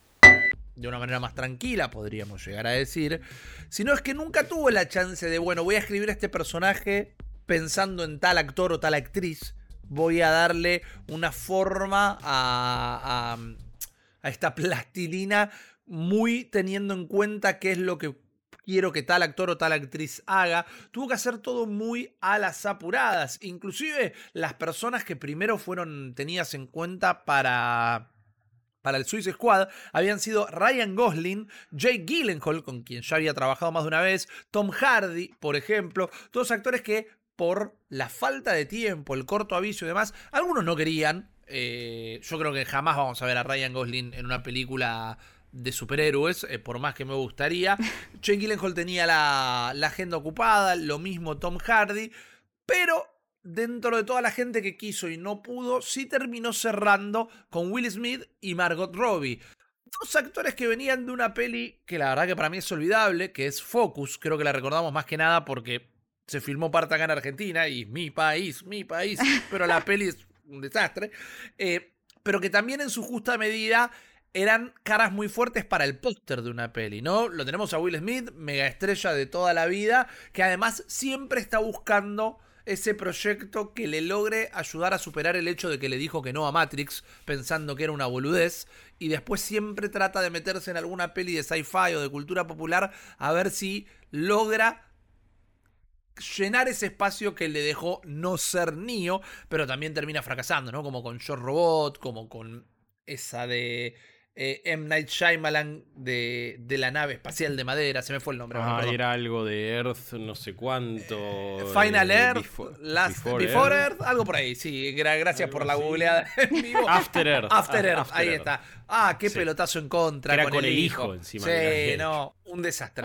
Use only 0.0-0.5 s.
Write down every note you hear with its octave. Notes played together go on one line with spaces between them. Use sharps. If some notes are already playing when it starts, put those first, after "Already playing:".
B6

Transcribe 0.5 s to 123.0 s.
de una manera más tranquila, podríamos llegar a decir, sino es que nunca tuvo la chance de, bueno, voy a escribir este personaje pensando en tal actor o tal actriz, voy a darle una forma a, esta plastilina muy teniendo en cuenta qué es lo que quiero que tal actor o tal actriz haga. Tuvo que hacer todo muy a las apuradas. Inclusive las personas que primero fueron tenidas en cuenta para para el Suicide Squad habían sido Ryan Gosling, Jake Gyllenhaal, con quien ya había trabajado más de una vez, Tom Hardy, por ejemplo, todos actores que por la falta de tiempo, el corto aviso y demás. Algunos no querían. Eh, yo creo que jamás vamos a ver a Ryan Gosling en una película de superhéroes, eh, por más que me gustaría. Jake Gyllenhaal tenía la, agenda ocupada, lo mismo Tom Hardy, pero dentro de toda la gente que quiso y no pudo, sí terminó cerrando con Will Smith y Margot Robbie. Dos actores que venían de una peli que la verdad que para mí es olvidable, que es Focus, creo que la recordamos más que nada porque se filmó parte acá en Argentina y mi país, mi país, pero la peli es un desastre. Eh, pero que también en su justa medida eran caras muy fuertes para el póster de una peli, ¿no? Lo tenemos a Will Smith, mega estrella de toda la vida, que además siempre está buscando ese proyecto que le logre ayudar a superar el hecho de que le dijo que no a Matrix, pensando que era una boludez, y después siempre trata de meterse en alguna peli de sci-fi o de cultura popular a ver si logra llenar ese espacio que le dejó no ser Neo, pero también termina fracasando, ¿no? Como con Yo Robot, como con esa de eh, M. Night Shyamalan de, de, la nave espacial de madera, se me fue el nombre. Ah, era algo de Earth, no sé cuánto. Eh, Final Earth, before, Earth. algo por ahí, sí. Gracias por la googleada en vivo. After Earth. After Earth, ahí está. Ah, qué pelotazo en contra. Era con, el hijo, encima. Sí, no, un desastre.